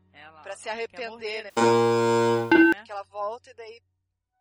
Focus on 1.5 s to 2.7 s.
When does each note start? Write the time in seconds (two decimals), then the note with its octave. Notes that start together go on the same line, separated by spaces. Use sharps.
1.57 A#2
2.52 E4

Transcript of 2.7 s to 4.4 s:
né? Porque ela volta e daí